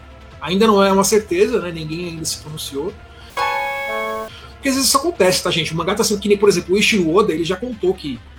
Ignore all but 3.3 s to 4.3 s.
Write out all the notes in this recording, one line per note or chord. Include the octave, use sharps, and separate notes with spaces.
B4 C#5 G#5 A5 C#6
A3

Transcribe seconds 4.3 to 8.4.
Porque às vezes isso acontece, tá, gente? O mangá tá sendo que nem, por exemplo, o Ishiro Oda, ele já contou que